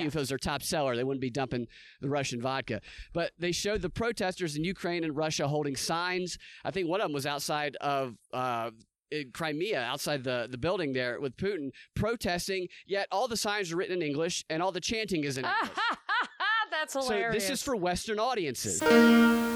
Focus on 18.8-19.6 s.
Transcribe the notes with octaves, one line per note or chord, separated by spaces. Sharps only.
A#3 D#4 A#4